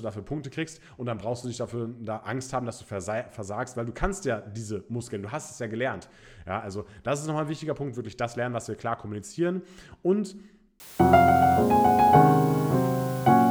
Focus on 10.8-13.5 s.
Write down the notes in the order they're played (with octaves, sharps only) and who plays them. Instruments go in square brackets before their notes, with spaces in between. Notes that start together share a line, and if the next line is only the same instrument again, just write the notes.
[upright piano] F2 C3 F#3 F#5
F5
F#5
F#5
A#2 G#3 C4
G#5
F#5
G#5
C3 D#3 G#3 C#4 F#5
C3 F#3 C4
A#2 F#3 A#3 C#4 F#5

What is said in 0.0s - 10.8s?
dafür Punkte kriegst und dann brauchst du nicht dafür da Angst haben, dass du versagst, weil du kannst ja diese Muskeln, du hast es ja gelernt. Ja, also das ist nochmal ein wichtiger Punkt, wirklich das lernen, was wir klar kommunizieren und